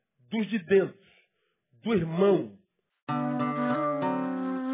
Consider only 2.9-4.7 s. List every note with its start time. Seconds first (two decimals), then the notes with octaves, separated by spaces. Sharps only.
3.09 D3 B3
3.39 D3
3.55 B3
3.70 D3 D#4
3.83 D4
3.93 C#4
4.01 F#3 C4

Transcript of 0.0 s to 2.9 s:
Dos de dentro, do irmão,